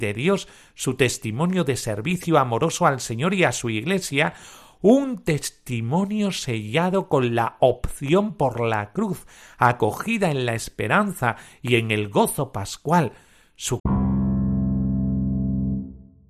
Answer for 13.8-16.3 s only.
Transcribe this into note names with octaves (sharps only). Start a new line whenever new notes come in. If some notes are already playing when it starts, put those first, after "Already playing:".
C2 F2 A2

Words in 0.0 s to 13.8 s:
de Dios, su testimonio de servicio amoroso al Señor y a su Iglesia, un testimonio sellado con la opción por la cruz, acogida en la esperanza y en el gozo pascual, su